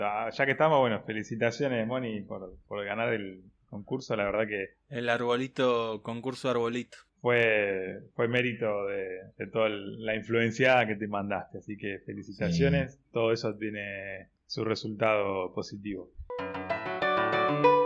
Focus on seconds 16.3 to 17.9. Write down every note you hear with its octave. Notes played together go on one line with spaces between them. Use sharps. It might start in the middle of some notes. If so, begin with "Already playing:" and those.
Already playing: B4
F#2
F#2
A2 E5
F#3
F#3 D5
A2
F#3 D5
D3
B4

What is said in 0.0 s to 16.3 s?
Ah, ya que estamos, bueno, felicitaciones Moni por, por ganar el concurso, la verdad que... El arbolito, concurso arbolito. Fue, fue mérito de, toda la influencia que te mandaste, así que felicitaciones, todo eso tiene su resultado positivo.